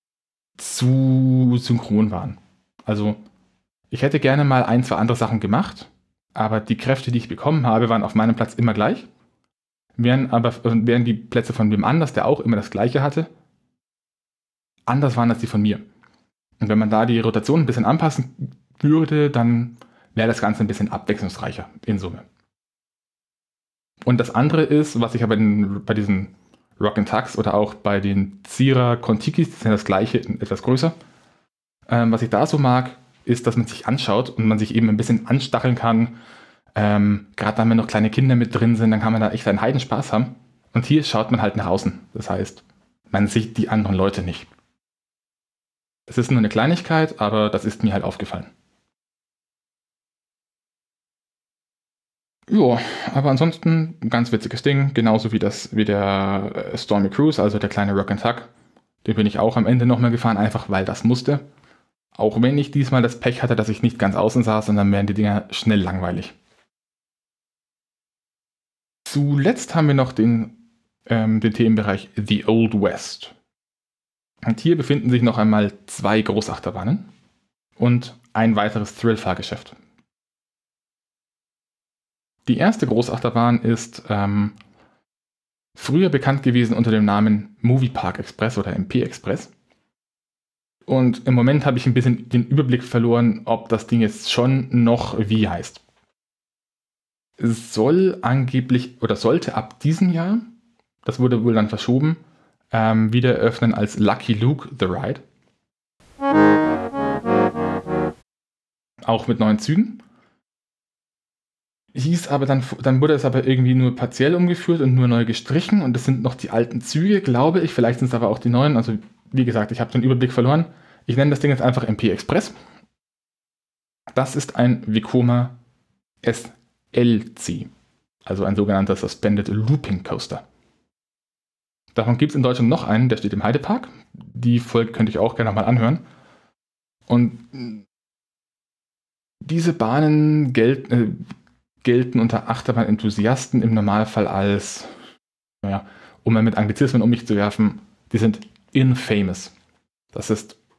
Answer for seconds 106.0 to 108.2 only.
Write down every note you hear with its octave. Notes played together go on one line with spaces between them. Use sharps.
C#4
G#2 D#3 G#3 D#4
F#2 F#3 A#3
D#2 C#3 G#3 C#4
G#2 F#3 A#3
F#2 D#3 A#3
D#2 D#3 F#3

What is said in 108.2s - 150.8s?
Auch mit neuen Zügen hieß aber dann, dann wurde es aber irgendwie nur partiell umgeführt und nur neu gestrichen und das sind noch die alten Züge, glaube ich. Vielleicht sind es aber auch die neuen. Also wie gesagt, ich habe den Überblick verloren. Ich nenne das Ding jetzt einfach MP Express. Das ist ein Vekoma SLC, also ein sogenannter Suspended Looping Coaster. Davon gibt es in Deutschland noch einen, der steht im Heidepark. Die Folge könnte ich auch gerne nochmal anhören. Und diese Bahnen gelten, äh, gelten unter Achterbahn-Enthusiasten im Normalfall als, naja, um mal mit Anglizismen um mich zu werfen, die sind infamous. Das ist